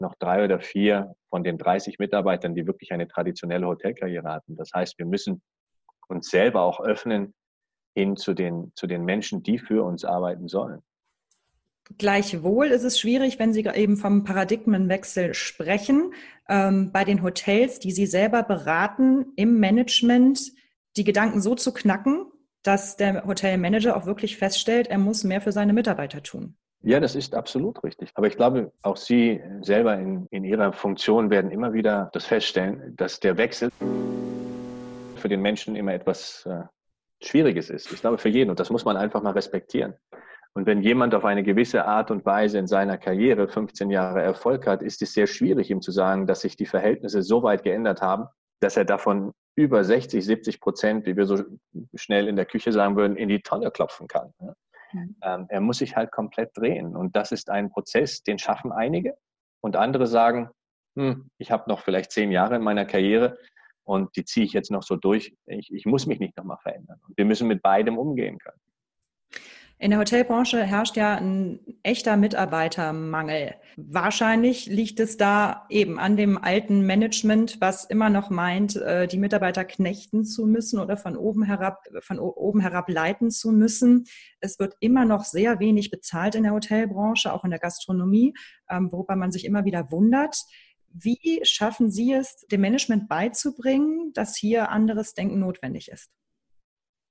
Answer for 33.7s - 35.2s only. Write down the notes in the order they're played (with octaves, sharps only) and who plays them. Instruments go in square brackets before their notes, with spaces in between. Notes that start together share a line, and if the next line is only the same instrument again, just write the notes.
[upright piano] B2 G#3 B3 D4 G4